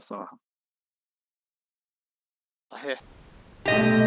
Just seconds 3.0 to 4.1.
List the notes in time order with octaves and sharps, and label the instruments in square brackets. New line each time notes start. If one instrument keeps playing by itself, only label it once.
[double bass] B2 A3 [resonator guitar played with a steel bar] G4 D#5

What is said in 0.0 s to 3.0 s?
بصراحة. صحيح